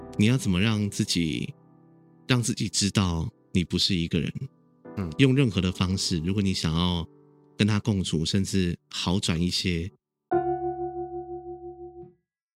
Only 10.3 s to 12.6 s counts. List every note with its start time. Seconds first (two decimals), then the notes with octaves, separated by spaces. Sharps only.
10.31 C#2 F4 F#5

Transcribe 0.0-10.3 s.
你要怎么让自己让自己知道你不是一个人？嗯，用任何的方式，如果你想要跟他共处，甚至好转一些，